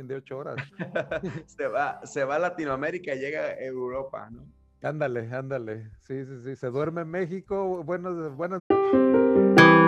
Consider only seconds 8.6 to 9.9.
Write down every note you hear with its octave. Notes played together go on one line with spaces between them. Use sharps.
G4
C4
A#4
G3
E3 G4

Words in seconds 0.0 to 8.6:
de 8 horas. se, va, se va a Latinoamérica y llega a Europa, ¿no? Ándale, ándale. Sí, sí, sí. Se duerme en México. Buenos, buenas